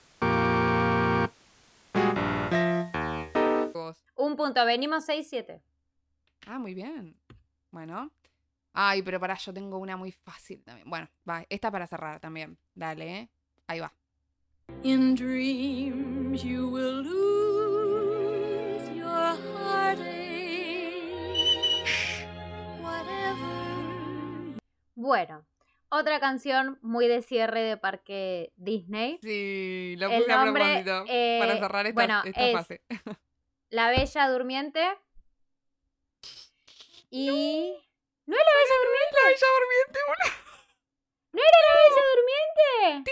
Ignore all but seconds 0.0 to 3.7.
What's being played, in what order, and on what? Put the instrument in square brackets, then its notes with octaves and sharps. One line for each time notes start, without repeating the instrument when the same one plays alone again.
[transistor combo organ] F2 A#2 A#3 G4 C#6 D6
[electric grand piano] A#2 G3 G#3 F#4 G#4
A#1 G2
F3 E5 A#6
D#2
B3 D#4 G4 A4 D#5 A#5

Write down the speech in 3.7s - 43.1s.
vos. Un punto, venimos 6-7. Ah, muy bien. Bueno. Ay, pero pará, yo tengo una muy fácil también. Bueno, va, esta para cerrar también. Dale, ¿eh? Ahí va. In dreams you will lose your heartache. Whatever Bueno, otra canción muy de cierre de parque Disney. Sí, lo El puse a nombre, propósito eh, para cerrar esta, bueno, esta es- fase. La Bella Durmiente. Y. ¿No es la Bella Durmiente? La Bella Durmiente, boludo. ¿No era la Bella Durmiente?